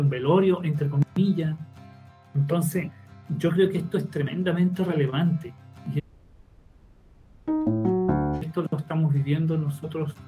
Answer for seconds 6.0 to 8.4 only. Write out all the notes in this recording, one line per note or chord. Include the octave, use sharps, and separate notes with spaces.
D#4
A2
F#3
D2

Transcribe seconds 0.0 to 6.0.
un velorio, entre comillas. Entonces, yo creo que esto es tremendamente relevante y